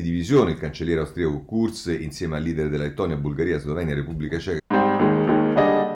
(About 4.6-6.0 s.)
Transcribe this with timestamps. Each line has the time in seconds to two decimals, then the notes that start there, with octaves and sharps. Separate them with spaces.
4.70 G#2 G3 C4
4.99 D#2 D#3 G#3
5.27 D#2 D#3 G#3
5.56 D3 G3 D4 G#4 D#5